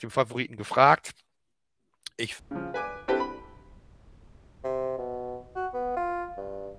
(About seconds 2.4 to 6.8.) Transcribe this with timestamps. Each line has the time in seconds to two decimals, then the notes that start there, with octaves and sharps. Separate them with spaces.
2.51 C#3 F3
2.74 B4 G#5 D6
3.08 C4 D4 E4 G4 A4 B4
3.20 B5
4.64 C3
4.98 B2
5.55 F#4
5.74 B3
5.96 F4
6.37 G2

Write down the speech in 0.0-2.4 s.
dem Favoriten gefragt. Ich